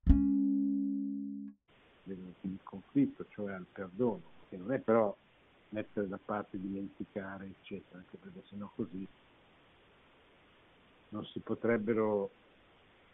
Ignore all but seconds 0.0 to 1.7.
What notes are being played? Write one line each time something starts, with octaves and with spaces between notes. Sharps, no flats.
G#3 C#4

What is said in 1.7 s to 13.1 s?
del, del conflitto, cioè al perdono che non è però mettere da parte, dimenticare, eccetera, anche perché sennò così non si potrebbero